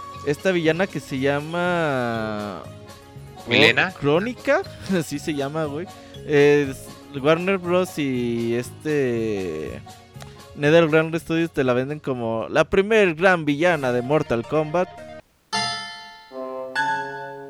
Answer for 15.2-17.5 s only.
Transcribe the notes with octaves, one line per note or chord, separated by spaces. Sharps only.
A4 F5 B5
C3
C#3 A5 F#6 G#6